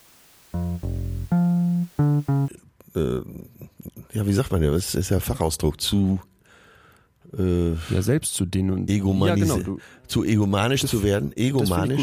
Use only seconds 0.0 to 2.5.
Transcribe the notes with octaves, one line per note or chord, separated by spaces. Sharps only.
F2
F1
F3
D3
C#3